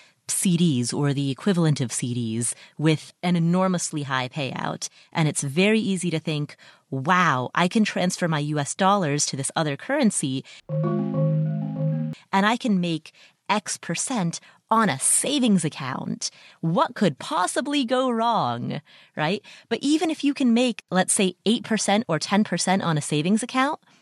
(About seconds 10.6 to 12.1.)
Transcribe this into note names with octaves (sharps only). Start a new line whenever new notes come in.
D#3
G#3 F4
C4
D#3
D#3
G#3
C4
D#3
A#3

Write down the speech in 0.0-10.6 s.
CDs or the equivalent of CDs with an enormously high payout. And it's very easy to think, wow, I can transfer my US dollars to this other currency